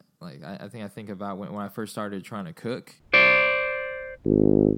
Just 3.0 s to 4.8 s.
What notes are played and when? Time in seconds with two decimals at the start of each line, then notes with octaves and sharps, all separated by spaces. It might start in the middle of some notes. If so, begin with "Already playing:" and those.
3.14 C5 D5
4.26 G#1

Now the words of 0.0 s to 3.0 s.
like I, I think I think about when when I first started trying to cook,